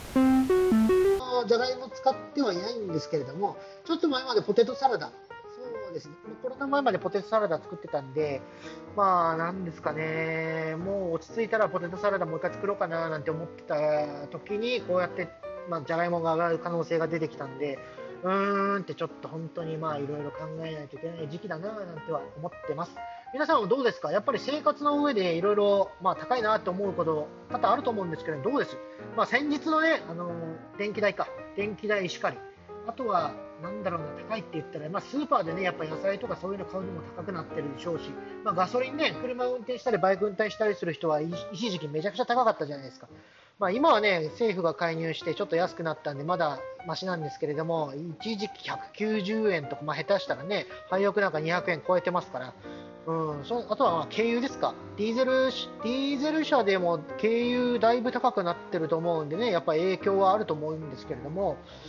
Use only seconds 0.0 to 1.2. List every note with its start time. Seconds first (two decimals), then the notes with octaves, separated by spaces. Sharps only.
0.16 C4
0.50 F#4
0.72 A3
0.89 F#4
1.05 G4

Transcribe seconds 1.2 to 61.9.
のじゃがいも使ってはいないんですけれども、ちょっと前までポテトサラダ、そうですね、コロナ前までポテトサラダ作ってたんで、まあなんですかね、もう落ち着いたらポテトサラダもう一回作ろうかななんて思ってた時に、こうやって、まあ、じゃがいもが上がる可能性が出てきたんで、うーんってちょっと本当にまあいろいろ考えないといけない時期だななんては思ってます。皆さんはどうですか？やっぱり生活の上でいろいろ高いなと思うこと多々あると思うんですけどどうです？まあ先日のね、あの電気代か、電気代しかり、あとはなんだろうな、高いって言ったら、まあ、スーパーでね、やっぱ野菜とかそういうの買うのも高くなってるでしょうし、まあ、ガソリンね、車運転したりバイク運転したりする人は一時期めちゃくちゃ高かったじゃないですか。まあ、今はね、政府が介入してちょっと安くなったんで、まだマシなんですけれども、一時期190円とか、まあ、下手したらね、廃屋なんか200円超えてますから、うん、そあとはまあ軽油ですかディーゼル、ディーゼル車でも軽油だいぶ高くなってると思うんでね、やっぱ影響はあると思うんですけれども、